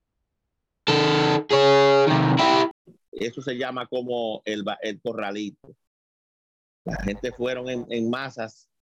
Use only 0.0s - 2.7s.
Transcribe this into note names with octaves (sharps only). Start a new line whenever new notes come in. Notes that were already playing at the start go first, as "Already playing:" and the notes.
D#3 A4
G#4 C#5
C3 D#3
E4 G4